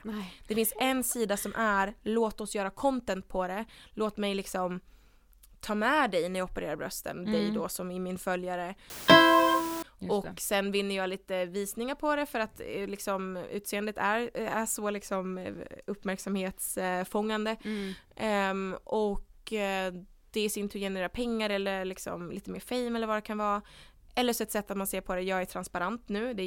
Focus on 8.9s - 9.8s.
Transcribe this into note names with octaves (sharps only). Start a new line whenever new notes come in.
E4 C5